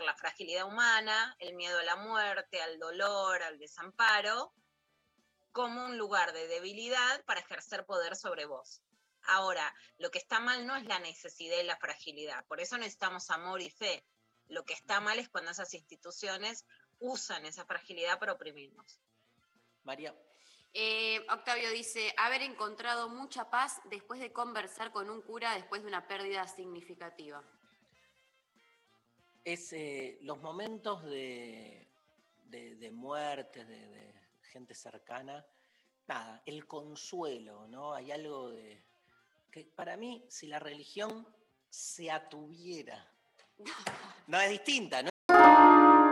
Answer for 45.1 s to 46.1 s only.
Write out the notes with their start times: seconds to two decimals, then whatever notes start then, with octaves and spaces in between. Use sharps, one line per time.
45.29 F4
45.34 G#4
45.39 D#4
45.44 D4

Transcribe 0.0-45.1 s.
la fragilidad humana, el miedo a la muerte, al dolor, al desamparo, como un lugar de debilidad para ejercer poder sobre vos. Ahora, lo que está mal no es la necesidad y la fragilidad, por eso necesitamos amor y fe. Lo que está mal es cuando esas instituciones usan esa fragilidad para oprimirnos. María. Eh, Octavio dice, haber encontrado mucha paz después de conversar con un cura después de una pérdida significativa. es eh, los momentos de, de, de muertes, de, de gente cercana. Nada, el consuelo, ¿no? Hay algo de. Que para mí, si la religión se atuviera. No es distinta, no